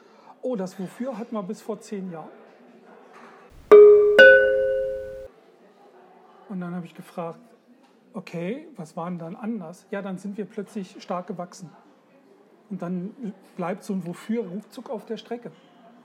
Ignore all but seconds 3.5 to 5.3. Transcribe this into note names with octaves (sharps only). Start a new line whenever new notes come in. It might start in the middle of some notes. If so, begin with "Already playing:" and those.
G#4
C5